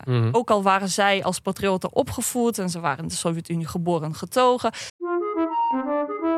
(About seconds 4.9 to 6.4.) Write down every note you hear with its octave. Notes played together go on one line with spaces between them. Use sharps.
F4
G#4
E4
A#5
C4
D4
G#4
E4